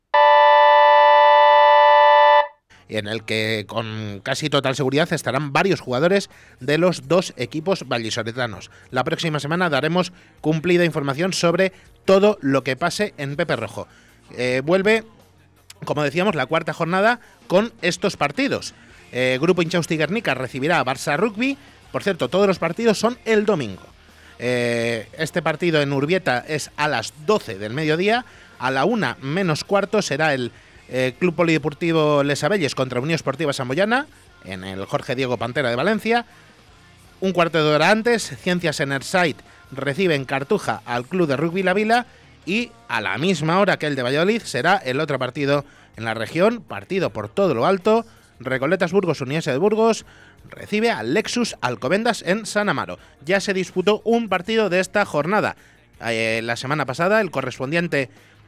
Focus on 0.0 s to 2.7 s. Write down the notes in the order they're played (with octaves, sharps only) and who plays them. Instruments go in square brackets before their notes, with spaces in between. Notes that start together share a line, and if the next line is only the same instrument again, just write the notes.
[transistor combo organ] D5 A5 B5